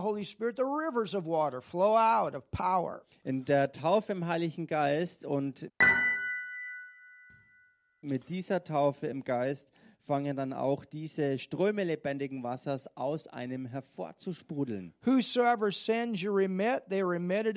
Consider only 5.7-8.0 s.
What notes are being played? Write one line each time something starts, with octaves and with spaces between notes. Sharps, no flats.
F#6 B6